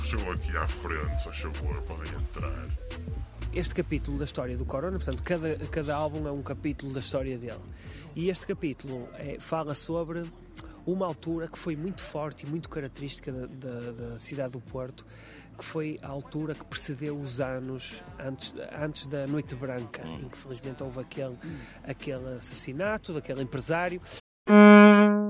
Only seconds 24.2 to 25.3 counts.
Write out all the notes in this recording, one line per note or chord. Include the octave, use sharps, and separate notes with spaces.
G#3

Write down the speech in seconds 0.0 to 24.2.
Chegam aqui à frente, se favor, podem entrar. Este capítulo da história do Corona, portanto, cada, cada álbum é um capítulo da história dele. E este capítulo é, fala sobre uma altura que foi muito forte e muito característica da, da, da cidade do Porto, que foi a altura que precedeu os anos antes, antes da Noite Branca, hum. em que felizmente houve aquele, aquele assassinato daquele empresário,